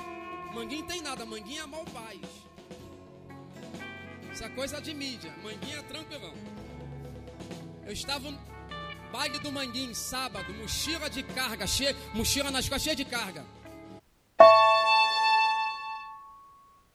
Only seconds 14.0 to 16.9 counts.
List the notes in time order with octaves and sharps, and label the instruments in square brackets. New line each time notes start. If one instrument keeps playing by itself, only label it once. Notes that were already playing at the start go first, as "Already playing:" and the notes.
[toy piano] E5 [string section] A5 [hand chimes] C#6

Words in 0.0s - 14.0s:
Manguinho tem nada. Manguinho é mal paz. Isso é coisa de mídia. Manguinho é tranquilão. Eu estava no baile do Manguinho, sábado, mochila de carga, cheia, mochila nas costas cheia de carga.